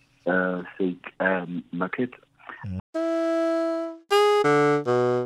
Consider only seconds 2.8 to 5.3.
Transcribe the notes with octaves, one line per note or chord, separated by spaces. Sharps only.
E4
G#4
D3
B2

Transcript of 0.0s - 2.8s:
uh, um, market. Mm.